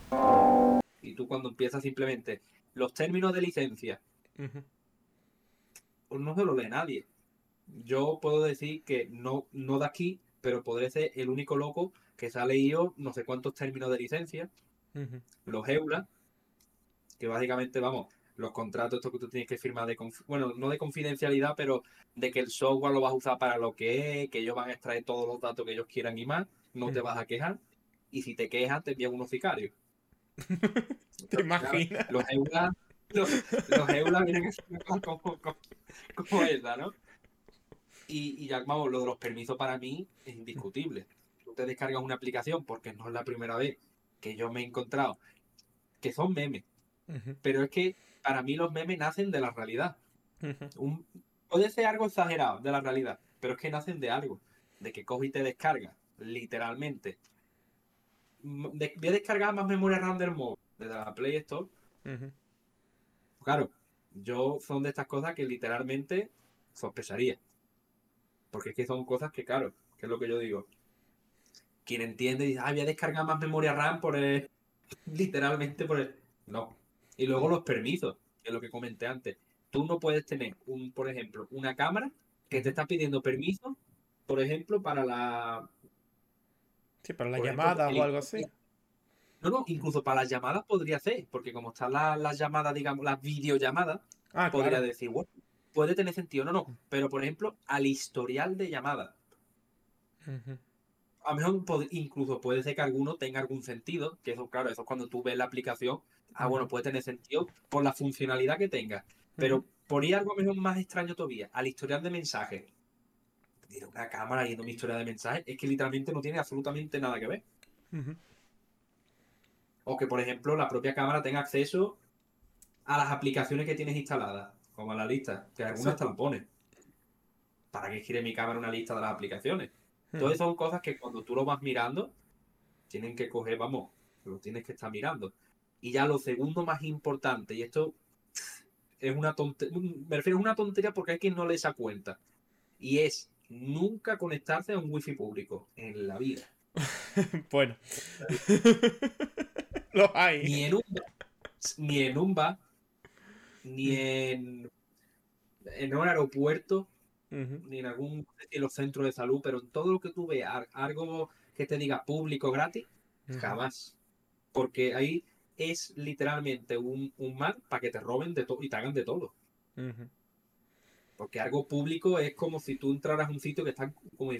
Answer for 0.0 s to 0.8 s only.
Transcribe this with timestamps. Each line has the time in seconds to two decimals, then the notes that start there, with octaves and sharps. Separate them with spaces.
0.12 C3
0.17 C#3
0.22 G#2
0.28 B2
0.33 G2